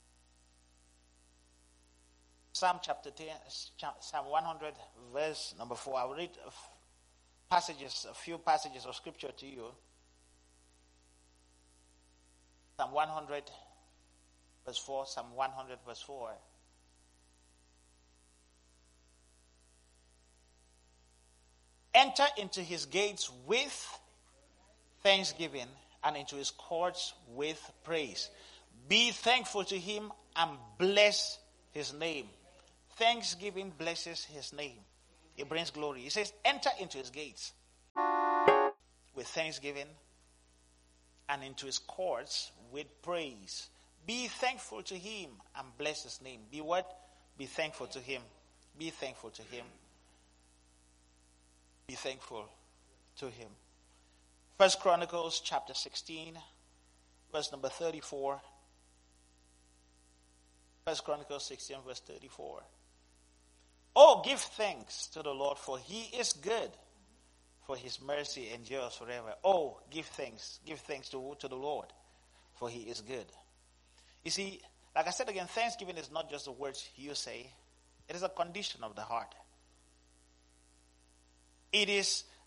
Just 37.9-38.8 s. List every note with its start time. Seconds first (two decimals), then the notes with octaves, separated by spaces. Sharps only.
37.96 D4 F4 F#4
38.48 G#4 C#5 G5